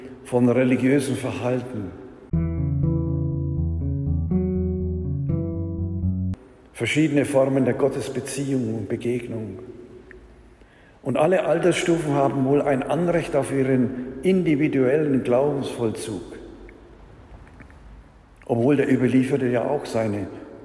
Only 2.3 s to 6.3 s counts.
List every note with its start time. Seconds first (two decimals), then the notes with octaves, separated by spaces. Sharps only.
2.33 E2 E3
2.58 C#3
2.83 E2 E3
3.07 C#3
3.32 E2
3.57 E2
3.81 C#3
4.06 E2
4.30 E2 F#3
4.55 E2
4.79 E2
5.05 C#3
5.29 F#2 E3
5.54 F#2
5.78 F#2
6.03 F#2